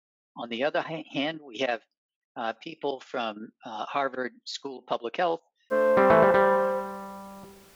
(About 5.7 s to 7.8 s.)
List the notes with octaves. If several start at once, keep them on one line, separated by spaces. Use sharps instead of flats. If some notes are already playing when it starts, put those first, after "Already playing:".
Already playing: A3 D4 C5
G3 C4
E3 A3
G3
G3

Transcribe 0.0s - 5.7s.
On the other hand, we have uh, people from uh, Harvard School of Public Health,